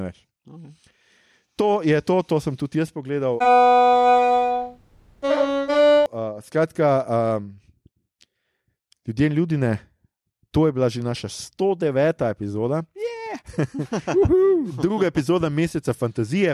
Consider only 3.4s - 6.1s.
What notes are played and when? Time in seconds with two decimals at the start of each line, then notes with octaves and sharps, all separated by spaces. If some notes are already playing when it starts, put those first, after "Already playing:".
3.41 B3
5.23 C#4
5.31 D4
5.37 C#4
5.69 D4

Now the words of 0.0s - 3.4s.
ne veš. Okay. To je to, to sem tudi jaz pogledal.